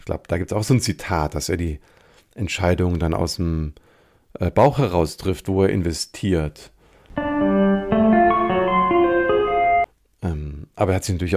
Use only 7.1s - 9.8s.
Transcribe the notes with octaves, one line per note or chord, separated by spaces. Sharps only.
D4
G3
A3
F4
C#6
F#3
C6
F4
C5
G#4
F5